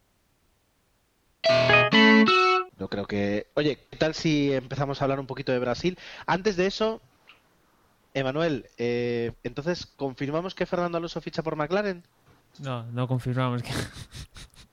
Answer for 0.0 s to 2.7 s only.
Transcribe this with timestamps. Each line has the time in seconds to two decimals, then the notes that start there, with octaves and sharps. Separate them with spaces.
1.46 B2 E5
1.69 G#4 D#5
1.93 A3 C#4 A4 B5
2.28 F#4 E6